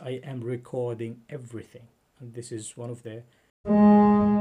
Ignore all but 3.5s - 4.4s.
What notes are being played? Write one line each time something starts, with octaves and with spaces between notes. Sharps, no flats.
G#3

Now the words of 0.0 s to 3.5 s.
I am recording everything. And this is one of the